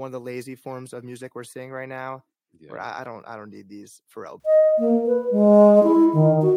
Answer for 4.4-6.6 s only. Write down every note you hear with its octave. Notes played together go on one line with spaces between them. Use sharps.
D#5
A#3
B4
G#3
E4
D#3
F#4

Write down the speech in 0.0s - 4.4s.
one of the lazy forms of music we're seeing right now. Yeah. Where I, I don't, I don't need these Pharrell